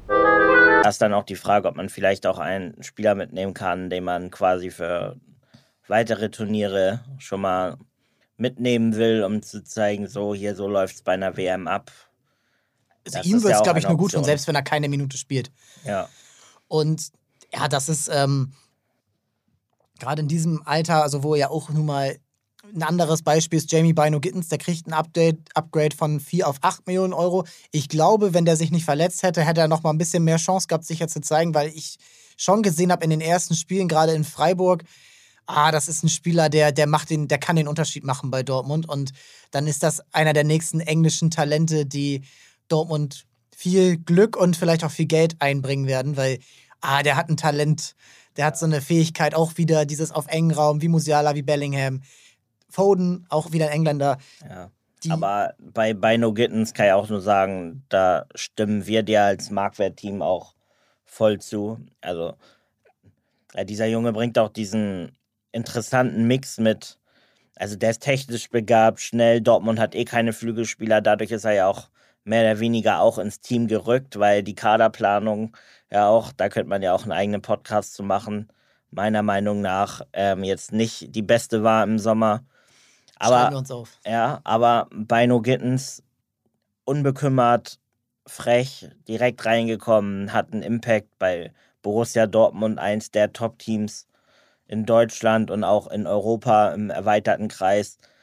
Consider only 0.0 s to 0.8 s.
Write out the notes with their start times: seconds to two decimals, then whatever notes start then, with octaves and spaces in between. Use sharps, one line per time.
0.09 G#2 E3 G4
0.24 G#4
0.38 G4
0.49 C5
0.53 B4
0.67 A4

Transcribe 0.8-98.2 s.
Da ist dann auch die Frage, ob man vielleicht auch einen Spieler mitnehmen kann, den man quasi für weitere Turniere schon mal mitnehmen will, um zu zeigen, so hier, so läuft es bei einer WM ab. Also ihm wird es, ja glaube ich, nur gut tun, selbst wenn er keine Minute spielt. Ja. Und ja, das ist ähm, gerade in diesem Alter, also wo ja auch nun mal ein anderes Beispiel ist Jamie Bino Gittens, der kriegt ein Update, Upgrade von 4 auf 8 Millionen Euro. Ich glaube, wenn der sich nicht verletzt hätte, hätte er noch mal ein bisschen mehr Chance gehabt, sicher zu zeigen, weil ich schon gesehen habe in den ersten Spielen, gerade in Freiburg, ah, das ist ein Spieler, der, der macht den, der kann den Unterschied machen bei Dortmund. Und dann ist das einer der nächsten englischen Talente, die Dortmund viel Glück und vielleicht auch viel Geld einbringen werden, weil, ah, der hat ein Talent, der hat so eine Fähigkeit, auch wieder dieses auf engen Raum, wie Musiala, wie Bellingham. Foden, auch wieder ein Engländer. Ja. Aber bei, bei No Gittens kann ich auch nur sagen, da stimmen wir dir als Marktwertteam auch voll zu. Also, dieser Junge bringt auch diesen interessanten Mix mit. Also der ist technisch begabt, schnell. Dortmund hat eh keine Flügelspieler, dadurch ist er ja auch mehr oder weniger auch ins Team gerückt, weil die Kaderplanung ja auch, da könnte man ja auch einen eigenen Podcast zu machen, meiner Meinung nach ähm, jetzt nicht die beste war im Sommer. Aber, wir uns auf. Ja, aber bei No Gittens unbekümmert, frech, direkt reingekommen, hat einen Impact bei Borussia Dortmund, eins der Top-Teams in Deutschland und auch in Europa im erweiterten Kreis.